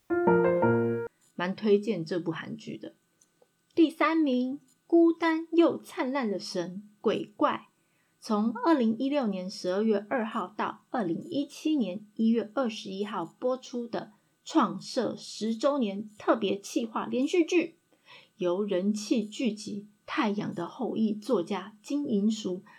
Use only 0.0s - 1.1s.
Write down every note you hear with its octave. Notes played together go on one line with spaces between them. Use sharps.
F4
F3 A#4
C5
A#2 A#4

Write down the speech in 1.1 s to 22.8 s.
蛮推荐这部韩剧的。第三名。孤单又灿烂的神鬼怪，从二零一六年十二月二号到二零一七年一月二十一号播出的创设十周年特别企划连续剧，由人气剧集太阳的后裔作家金银淑